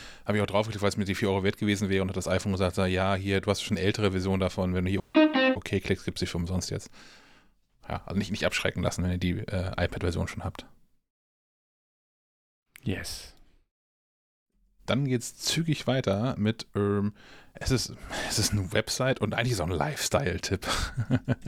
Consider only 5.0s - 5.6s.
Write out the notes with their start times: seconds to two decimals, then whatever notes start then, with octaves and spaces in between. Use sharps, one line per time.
5.17 D#4
5.35 C4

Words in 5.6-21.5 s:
OK klickst, gibt es die für umsonst jetzt. Ja, also nicht, nicht abschrecken lassen, wenn ihr die äh, iPad-Version schon habt. Yes. Dann geht's zügig weiter mit, ähm, es ist, es ist eine Website und eigentlich ist auch ein Lifestyle-Tipp.